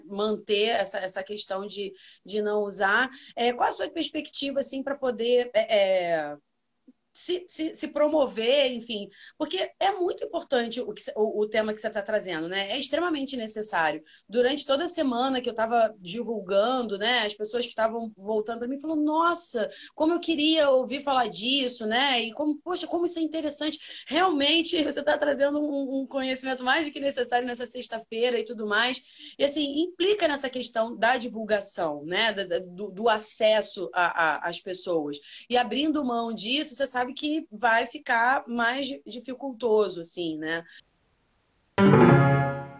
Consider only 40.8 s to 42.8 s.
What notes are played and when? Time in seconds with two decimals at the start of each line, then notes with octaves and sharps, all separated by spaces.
41.78 G3
41.86 D3
41.93 B2
42.01 F2
42.08 C#3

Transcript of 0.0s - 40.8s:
Manter essa, essa questão de, de não usar. É, qual a sua perspectiva, assim, para poder é, é se, se, se, promover, enfim, porque é muito importante o, que, o, o tema que você está trazendo, né? É extremamente necessário. Durante toda a semana que eu estava divulgando, né, as pessoas que estavam voltando para mim falaram: Nossa, como eu queria ouvir falar disso, né? E como, poxa, como isso é interessante. Realmente você está trazendo um, um, conhecimento mais do que necessário nessa sexta-feira e tudo mais. E assim, implica nessa questão da divulgação, né? Do, do acesso às pessoas. E abrindo mão disso, você sabe sabe que vai ficar mais dificultoso, assim, né?